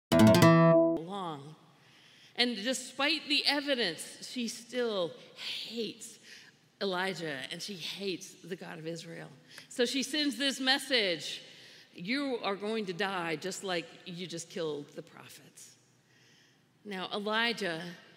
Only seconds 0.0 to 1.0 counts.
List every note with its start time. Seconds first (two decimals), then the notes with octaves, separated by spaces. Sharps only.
0.12 E2
0.19 A2
0.27 F#2
0.34 F3
0.42 E3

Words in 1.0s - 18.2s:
along. And despite the evidence, she still hates Elijah and she hates the God of Israel. So she sends this message You are going to die just like you just killed the prophets. Now, Elijah